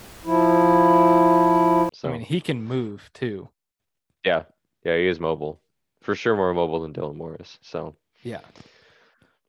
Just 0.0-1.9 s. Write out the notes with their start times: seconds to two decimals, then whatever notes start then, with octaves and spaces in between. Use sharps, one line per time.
0.25 F3 E4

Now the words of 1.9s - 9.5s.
So I mean, he can move too. yeah, yeah, he is mobile for sure, more mobile than Dylan Morris. So Yeah.